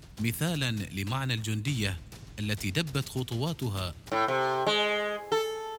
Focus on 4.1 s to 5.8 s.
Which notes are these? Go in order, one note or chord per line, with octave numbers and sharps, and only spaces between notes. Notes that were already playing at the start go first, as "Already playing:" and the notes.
A2
C3
G#3
A4